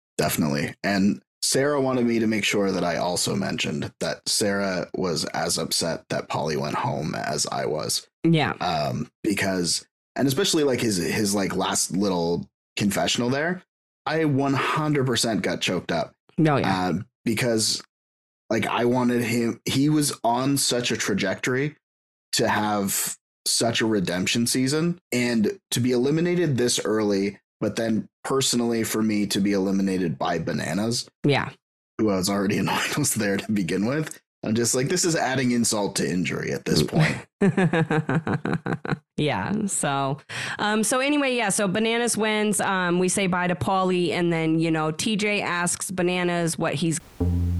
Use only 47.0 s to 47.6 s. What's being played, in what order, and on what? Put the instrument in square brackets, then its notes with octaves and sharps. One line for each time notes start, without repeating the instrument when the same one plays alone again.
[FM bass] F2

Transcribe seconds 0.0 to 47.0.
Definitely. And Sarah wanted me to make sure that I also mentioned that Sarah was as upset that Paulie went home as I was. yeah Um, because and especially like his his like last little confessional there, I 100% got choked up. no yeah uh, because like I wanted him. He was on such a trajectory to have such a redemption season and to be eliminated this early, but then personally for me to be eliminated by Bananas, yeah who I was already annoyed was there to begin with. I'm just like, this is adding insult to injury at this point. yeah. So, um, so anyway, yeah. So Bananas wins. Um, we say bye to Paulie, and then you know TJ asks Bananas what he's